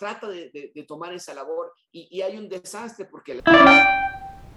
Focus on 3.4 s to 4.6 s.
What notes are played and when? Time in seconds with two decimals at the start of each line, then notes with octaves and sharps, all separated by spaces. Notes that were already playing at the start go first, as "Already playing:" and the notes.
3.47 E4
3.54 D5
3.60 C#4
3.67 G5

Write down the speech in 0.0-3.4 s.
trata de, de, tomar esa labor y, y, hay un desastre porque al